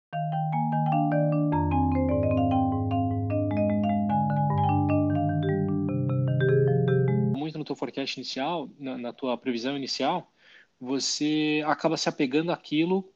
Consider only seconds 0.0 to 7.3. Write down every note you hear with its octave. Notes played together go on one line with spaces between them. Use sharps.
D#3 F5
D#3 G5
A#3 G#5
D#3 G#5
G5
D4 F5
D#3 D5
D4
F2 A#5
C4 G#5
C4 C5
G#2 D5
D#5
C4
F5
C4 G5
G#2
C4 F5
G#2
D4 D#5
G#3
D#5
G#3
F5
G#3
D3 G#5
D3
G#5
G2
G#5
G5
D4
D4 D#5
D#3
F5
D#3
G4
G3
D4
C3
C3
D#3
G4
C3 G#4
F3
C3 G4
G#3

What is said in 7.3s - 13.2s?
muito no teu forecast inicial, na, na tua previsão inicial, você acaba se apegando àquilo